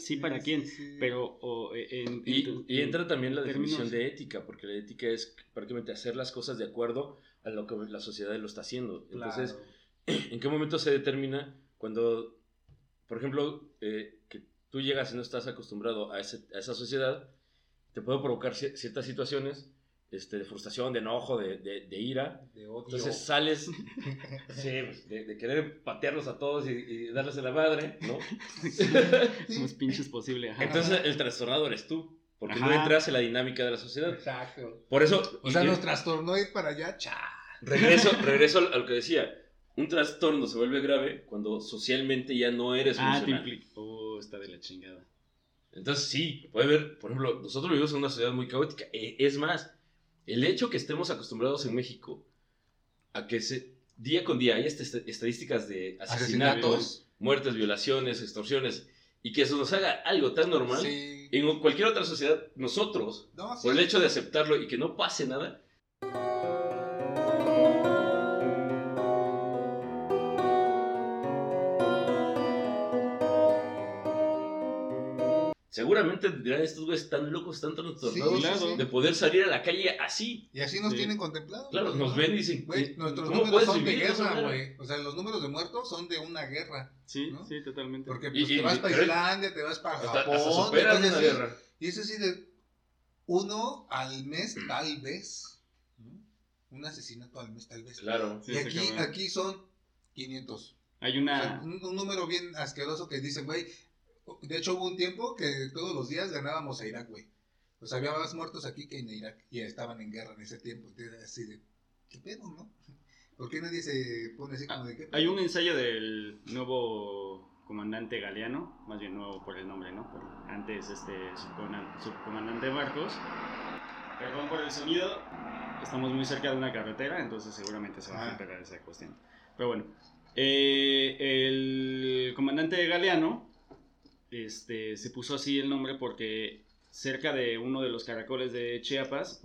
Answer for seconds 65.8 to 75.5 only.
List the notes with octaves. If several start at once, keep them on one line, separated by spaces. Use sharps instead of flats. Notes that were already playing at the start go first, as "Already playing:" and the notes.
G4
G#3 F#4
F3
F3
C#3
D#4
C#3 E4
D4
D#4
B3
E4
F#3 F4
B3
C3
C3
G#3 F#4
C3
B3
E2
B3 G4
G#3 F#4
A#3
A#3
C#3
F#3
B3 F4
B3 E4
B3 D4
G#3
B3
G#2 D#4
G#2 D4
G3
G3 D#4
G3
C4
C3
E3 D#4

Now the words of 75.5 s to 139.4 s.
Seguramente dirán estos güeyes están locos, están trastornados de poder salir a la calle así. Y así nos tienen contemplados. Claro, nos ven y dicen, güey, nuestros números son de guerra, güey. O sea, los números de muertos son de una guerra. Sí, sí, totalmente. Porque pues, te vas para Islandia, te vas para Japón. Hasta una guerra. Y eso sí de uno al mes, tal vez. Un asesinato al mes, tal vez. Claro. y aquí, aquí son 500. Hay una... un, un, número bien asqueroso que dicen, güey, de hecho, hubo un tiempo que todos los días ganábamos a Irak, güey. Pues había más muertos aquí que en Irak. Y estaban en guerra en ese tiempo. Entonces, así de, ¿qué pedo, no? ¿Por qué nadie se pone así como de qué pedo? Hay un ensayo del nuevo comandante Galeano, más bien nuevo por el nombre, ¿no? antes, este, subcomandante Marcos. Perdón por el sonido. Estamos muy cerca de una carretera, entonces seguramente se va a esperar esa cuestión. Pero bueno, eh, el comandante Galeano este, se puso así el nombre porque cerca de uno de los caracoles de Chiapas